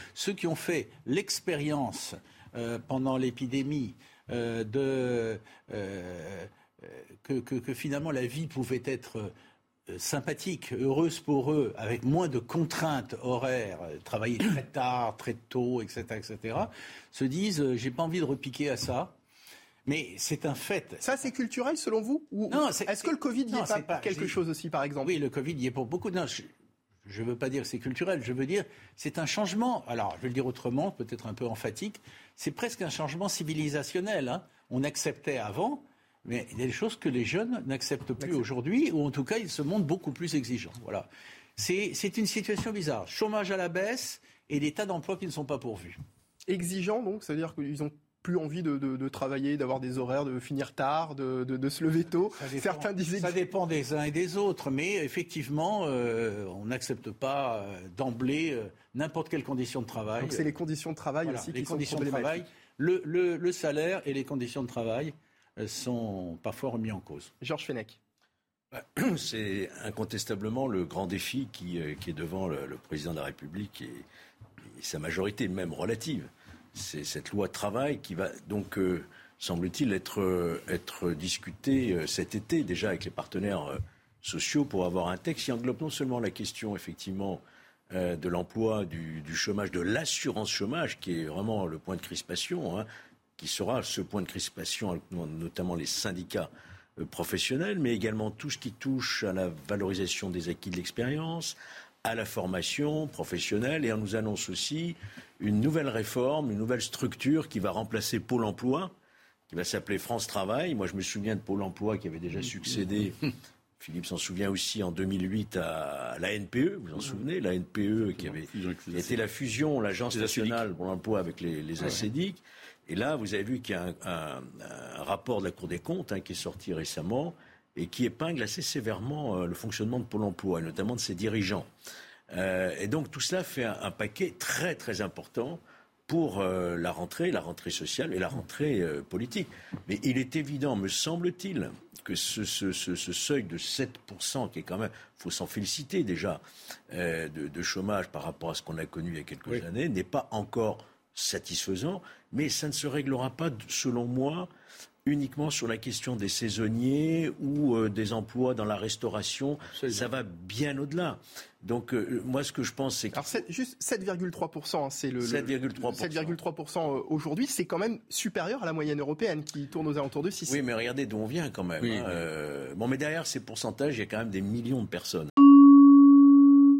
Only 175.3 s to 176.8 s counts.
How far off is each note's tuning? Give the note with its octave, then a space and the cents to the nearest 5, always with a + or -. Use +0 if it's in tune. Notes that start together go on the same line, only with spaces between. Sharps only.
C#4 +20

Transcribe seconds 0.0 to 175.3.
ceux qui ont fait l'expérience euh, pendant l'épidémie euh, de... que, finalement la vie pouvait être euh, sympathique, heureuse pour eux, avec moins de contraintes horaires, euh, travailler très tard, très tôt, etc., etc., se disent euh, j'ai pas envie de repiquer à ça. Mais c'est un fait. Ça, c'est culturel selon vous Ou, Non, est-ce que le Covid y est, pas, quelque chose aussi, par exemple Oui, le Covid y est pour beaucoup. Non, je ne veux pas dire que c'est culturel, je veux dire c'est un changement. Alors, je vais le dire autrement, peut-être un peu emphatique. C'est presque un changement civilisationnel. Hein. On acceptait avant Mais il y a des choses que les jeunes n'acceptent plus aujourd'hui, ou en tout cas, ils se montrent beaucoup plus exigeants. Voilà. C'est une situation bizarre. Chômage à la baisse et des tas d'emplois qui ne sont pas pourvus. Exigeants, donc, ça veut dire qu'ils ont plus envie de, travailler, d'avoir des horaires, de finir tard, de, se lever tôt. Certains disaient... Ça dépend des uns et des autres, mais effectivement, euh, on n'accepte pas euh, d'emblée euh, n'importe quelle condition de travail. Donc c'est les conditions de travail aussi les qui conditions sont de travail, le, le, salaire et les conditions de travail sont parfois remis en cause. Georges Fenech. C'est incontestablement le grand défi qui, qui est devant le, président de la République et, et sa majorité, même relative c'est cette loi travail qui va donc, euh, semble-t-il, être, euh, être discutée euh, cet été déjà avec les partenaires sociaux pour avoir un texte qui englobe non seulement la question effectivement de l'emploi, du, chômage, de l'assurance chômage, qui est vraiment le point de crispation, hein, qui sera ce point de crispation, notamment les syndicats professionnels, mais également tout ce qui touche à la valorisation des acquis de l'expérience, à la formation professionnelle et on nous annonce aussi une nouvelle réforme, une nouvelle structure qui va remplacer Pôle emploi, qui va s'appeler France Travail. Moi, je me souviens de Pôle emploi qui avait déjà succédé. Philippe s'en souvient aussi en 2008 à la NPE, vous vous en souvenez, la NPE qui avait été la fusion, l'Agence nationale pour l'emploi avec les, les Et là, vous avez vu qu'il y a un, rapport de la Cour des comptes hein, qui est sorti récemment et qui épingle assez sévèrement euh, le fonctionnement de Pôle emploi, et notamment de ses dirigeants. Euh, et donc tout cela fait un, paquet très très important pour euh, la rentrée, la rentrée sociale et la rentrée politique. Mais il est évident, me semble-t-il, que ce, seuil de 7%, qui est quand même, il faut s'en féliciter déjà, de, chômage par rapport à ce qu'on a connu il y a quelques années, n'est pas encore satisfaisant, mais ça ne se réglera pas, selon moi, uniquement sur la question des saisonniers ou euh, des emplois dans la restauration. Ça va bien au-delà. Donc euh, moi, ce que je pense, c'est que... Alors juste 7,3%, hein, c'est le... 7,3%. 7,3% euh, aujourd'hui, c'est quand même supérieur à la moyenne européenne qui tourne aux alentours de 6. Oui, mais regardez d'où on vient quand même. Hein, bon, mais derrière ces pourcentages, il y a quand même des millions de personnes